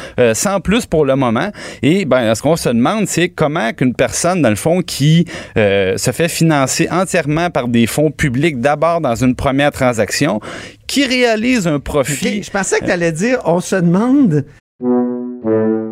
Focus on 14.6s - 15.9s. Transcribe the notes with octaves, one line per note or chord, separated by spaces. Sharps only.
B2
A2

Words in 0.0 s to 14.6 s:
euh, sans plus pour le moment. Et ben, ce qu'on se demande, c'est comment qu'une personne, dans le fond, qui euh, se fait financer entièrement par des fonds publics, d'abord dans une première transaction, qui réalise un profit. Je pensais que tu allais dire, on se demande